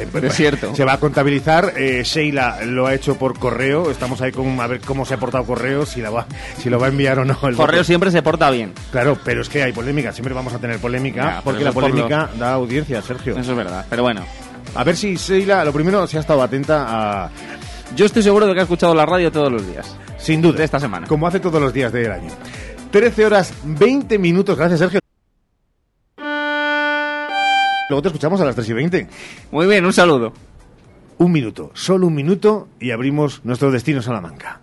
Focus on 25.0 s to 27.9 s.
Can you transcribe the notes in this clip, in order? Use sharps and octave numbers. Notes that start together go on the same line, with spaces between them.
D4
G5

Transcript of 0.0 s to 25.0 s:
Es cierto. Se va a contabilizar. eh, Sheila lo ha hecho por correo. Estamos ahí con a ver cómo se ha portado correo, si, la va, si lo va a enviar o no. el Correo voto. siempre se porta bien. Claro, pero es que hay polémica. Siempre vamos a tener polémica Ya, porque la por polémica da audiencia, Sergio. Eso es verdad. Pero bueno. A ver si Sheila, lo primero, se ha estado atenta a. Yo estoy seguro de que ha escuchado la radio todos los días. Sin duda. De esta semana. Como hace todos los días del año. 13 horas 20 minutos. Gracias, Sergio.